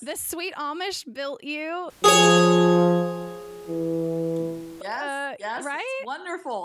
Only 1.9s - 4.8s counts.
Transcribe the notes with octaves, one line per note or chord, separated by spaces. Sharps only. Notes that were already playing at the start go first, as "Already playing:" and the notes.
F3 G#4 C#5
E3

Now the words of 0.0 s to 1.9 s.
the sweet amish built you